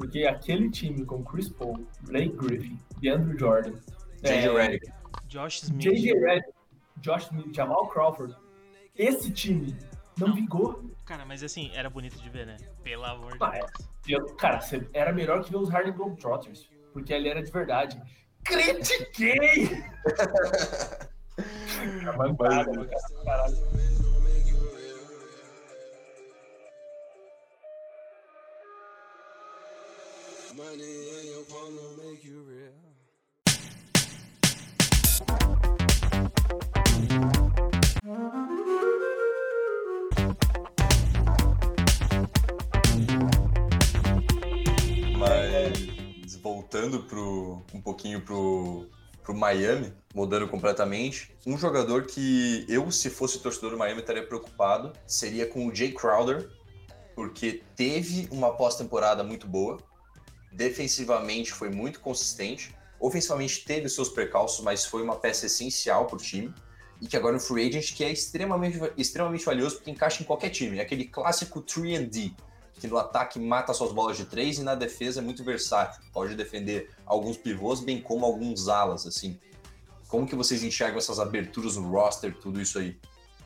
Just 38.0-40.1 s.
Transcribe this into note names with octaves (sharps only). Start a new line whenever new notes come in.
G#3
A#3
C4
F4
G#4
F#4
A#4
C5
A#4
C5
A#4
G#4
F#4